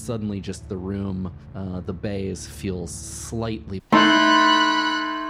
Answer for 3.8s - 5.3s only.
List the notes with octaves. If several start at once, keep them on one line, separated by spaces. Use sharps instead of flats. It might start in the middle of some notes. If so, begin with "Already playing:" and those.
A3 D#4 E4 B5 C6 F#6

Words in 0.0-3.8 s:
suddenly just the room, uh, the bays feels slightly